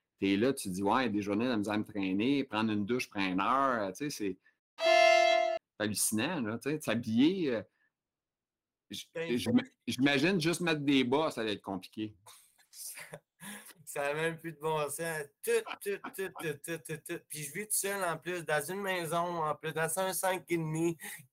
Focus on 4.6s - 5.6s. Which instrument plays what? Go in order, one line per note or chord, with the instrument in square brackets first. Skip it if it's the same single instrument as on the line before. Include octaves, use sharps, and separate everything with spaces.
[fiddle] F4 E5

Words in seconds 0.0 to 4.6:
tu es là, tu dis, ouais, il y a des journées de me traîner, prendre une douche, prendre une heure, tu sais, c'est